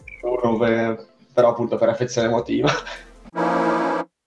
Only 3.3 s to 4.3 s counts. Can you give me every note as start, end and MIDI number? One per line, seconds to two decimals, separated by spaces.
3.35 4.00 52
3.35 4.00 53
3.35 4.00 58
3.35 4.00 61
3.35 4.00 63
3.35 4.00 64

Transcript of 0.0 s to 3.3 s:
uno per- però appunto per affezione emotiva.